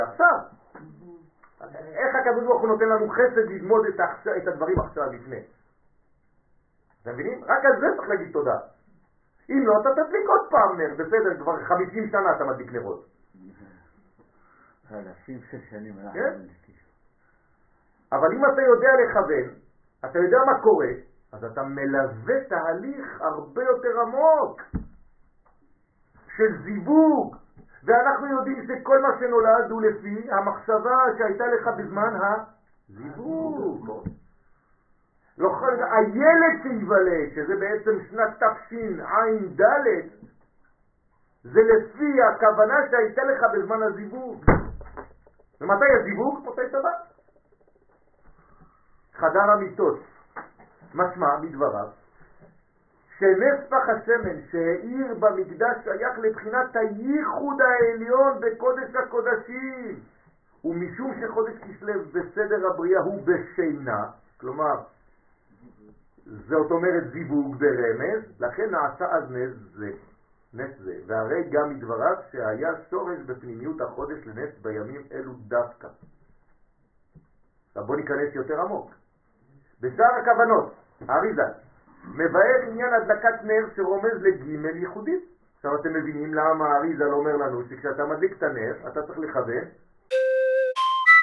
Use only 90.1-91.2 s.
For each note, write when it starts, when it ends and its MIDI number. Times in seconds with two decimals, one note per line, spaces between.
90.11 90.70 72
90.76 91.06 84
91.06 91.18 88
91.06 91.19 95